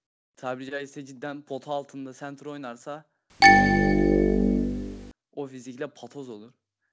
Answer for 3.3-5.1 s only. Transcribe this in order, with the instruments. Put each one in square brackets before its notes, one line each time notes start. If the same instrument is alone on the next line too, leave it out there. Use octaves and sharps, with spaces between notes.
[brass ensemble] G1 [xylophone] G5 A6 C#7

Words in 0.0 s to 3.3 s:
tabiri caizse cidden pot altında center oynarsa